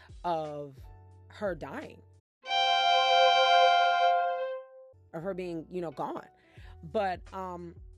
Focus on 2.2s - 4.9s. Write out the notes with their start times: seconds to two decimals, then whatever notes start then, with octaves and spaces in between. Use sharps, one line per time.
2.48 C5 F5 G5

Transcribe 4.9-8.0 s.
or her being, you know, gone. But um,